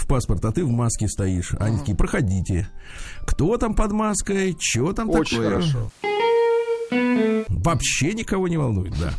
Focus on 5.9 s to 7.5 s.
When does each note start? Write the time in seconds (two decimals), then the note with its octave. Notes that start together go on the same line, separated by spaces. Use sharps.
6.04 G#4
6.20 A#4
6.92 B3
7.16 A3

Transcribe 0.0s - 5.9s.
в паспорт, а ты в маске стоишь, они такие, проходите, кто там под маской, что там Очень такое, хорошо.